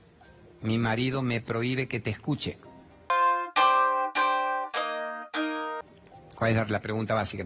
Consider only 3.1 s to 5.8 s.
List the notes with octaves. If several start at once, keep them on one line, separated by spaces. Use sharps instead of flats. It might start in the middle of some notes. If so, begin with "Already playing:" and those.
Already playing: F4 C5 F5
D4 G4 C5 G5
D4 G4 C5 G5
A#3 D#4 A#4 D#5
A#3 D#4 A#4 D#5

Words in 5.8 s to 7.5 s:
¿Cuál es la pregunta básica?